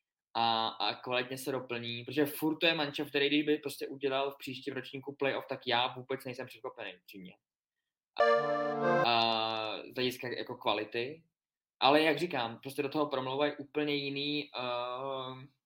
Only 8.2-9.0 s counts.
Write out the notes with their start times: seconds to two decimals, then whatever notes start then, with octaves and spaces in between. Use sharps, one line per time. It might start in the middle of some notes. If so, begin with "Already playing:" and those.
Already playing: A#3 D5
8.37 D3
8.81 F3 C5